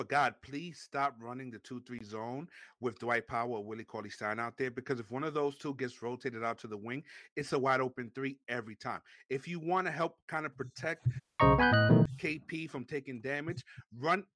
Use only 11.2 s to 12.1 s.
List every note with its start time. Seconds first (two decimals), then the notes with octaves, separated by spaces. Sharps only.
11.40 B1 C#3 C5 D#5 A#5 C#6
11.58 B3 G#5 B5 F#6 G6
11.71 A2 D#5 F#6
11.89 B2 D#3 E3 F#3 A3 D#4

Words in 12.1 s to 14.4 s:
KP from taking damage, run